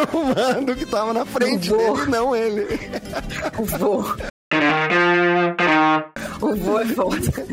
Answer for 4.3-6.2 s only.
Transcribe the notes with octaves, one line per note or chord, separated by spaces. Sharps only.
D#3
D3
D#3
F3
F3
D#3